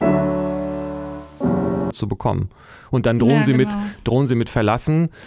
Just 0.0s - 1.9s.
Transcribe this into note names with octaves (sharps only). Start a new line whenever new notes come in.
D2 D3 F#3 A3 D4 E5
F#1 E2 B2 G3 C#4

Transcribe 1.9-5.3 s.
zu bekommen. Und dann drohen ja, sie genau. mit, drohen sie mit Verlassen,